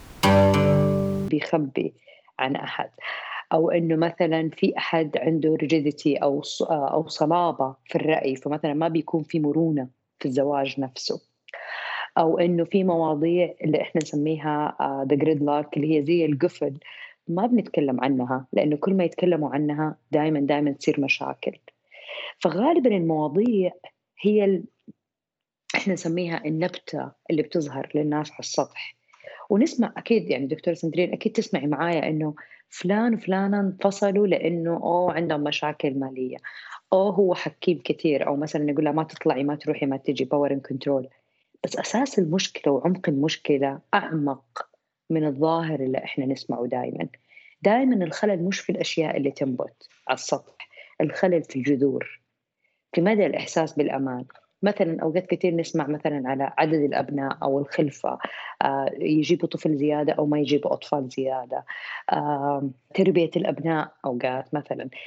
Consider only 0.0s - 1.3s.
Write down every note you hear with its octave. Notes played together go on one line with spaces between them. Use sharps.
G2 G3
D3